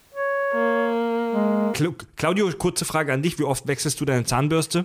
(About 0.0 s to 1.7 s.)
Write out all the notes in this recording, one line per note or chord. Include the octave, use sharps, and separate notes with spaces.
C#5
A#3
G#3